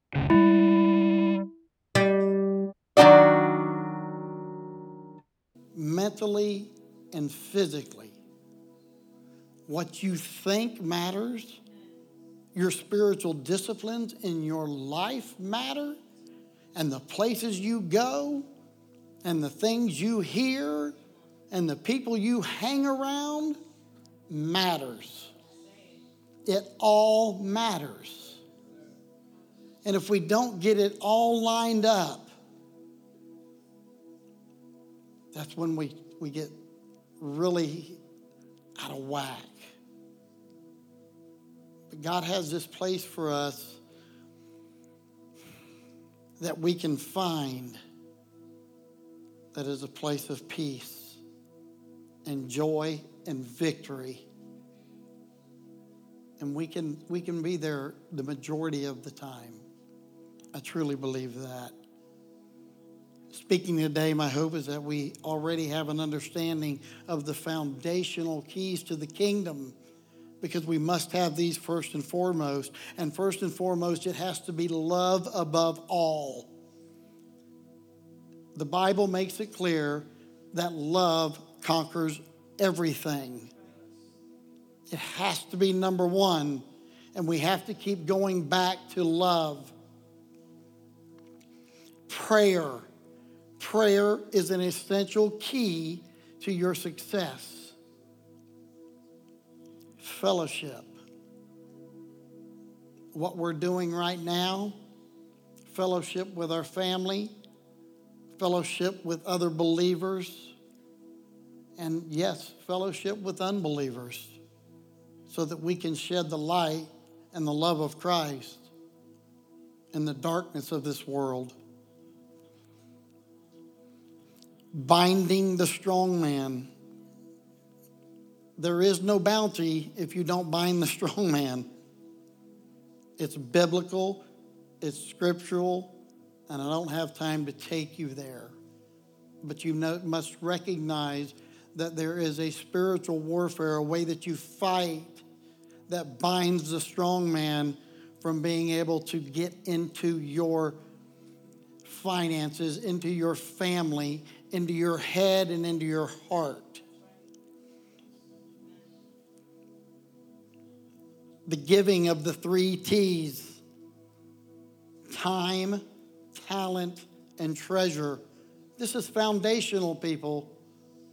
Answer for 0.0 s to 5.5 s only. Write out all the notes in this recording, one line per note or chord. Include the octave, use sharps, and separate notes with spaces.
F#1 D2 C#3
G3 G#3 E4
G3
D#3 F#3 A#3 D4 F#4 D5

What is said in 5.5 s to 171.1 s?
mentally, and physically. What you think matters. Your spiritual disciplines in your life matter. And the places you go, and the things you hear, and the people you hang around matters. It all matters. And if we don't get it all lined up, that's when we, we get really out of whack. But God has this place for us that we can find that is a place of peace and joy and victory. And we can, we can be there the majority of the time. I truly believe that. Speaking today, my hope is that we already have an understanding of the foundational keys to the kingdom because we must have these first and foremost. And first and foremost, it has to be love above all. The Bible makes it clear that love conquers everything. It has to be number one, and we have to keep going back to love. Prayer Prayer is an essential key to your success. Fellowship. What we're doing right now, fellowship with our family, fellowship with other believers, and yes, fellowship with unbelievers so that we can shed the light and the love of Christ in the darkness of this world binding the strong man. There is no bounty if you don't bind the strong man. It's biblical, it's scriptural, and I don't have time to take you there. But you know, must recognize that there is a spiritual warfare, a way that you fight that binds the strong man from being able to get into your finances, into your family, into your head and into your heart. The giving of the three T's time, talent, and treasure. This is foundational, people.